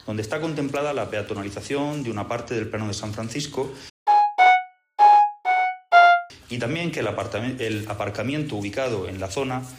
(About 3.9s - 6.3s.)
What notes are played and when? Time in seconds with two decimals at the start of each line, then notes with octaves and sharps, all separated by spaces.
4.07 G#5
4.39 F#5
5.00 G#5
5.46 F#5
5.92 F5